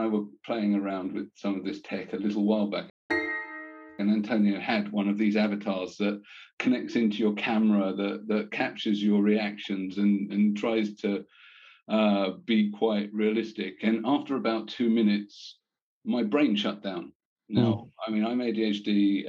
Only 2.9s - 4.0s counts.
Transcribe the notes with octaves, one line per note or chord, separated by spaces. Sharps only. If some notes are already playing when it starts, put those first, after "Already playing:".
D#4 A4 A#6 C7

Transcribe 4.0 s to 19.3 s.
and Antonio had one of these avatars that connects into your camera that that captures your reactions and and tries to uh, be quite realistic. And after about two minutes, my brain shut down. Now, mm. I mean, I'm ADHD